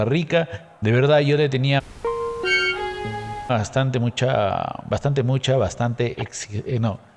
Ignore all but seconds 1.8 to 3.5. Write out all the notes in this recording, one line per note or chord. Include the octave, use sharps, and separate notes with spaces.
A#4 C6
F#4 F6 G6 C#7
G#4
A2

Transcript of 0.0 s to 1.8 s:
Rica. De verdad, yo le tenía